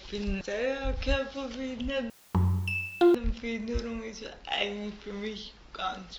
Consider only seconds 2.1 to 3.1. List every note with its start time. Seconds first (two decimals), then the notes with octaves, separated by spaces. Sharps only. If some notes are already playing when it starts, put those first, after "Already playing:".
2.35 F#2
2.68 E7
3.01 F4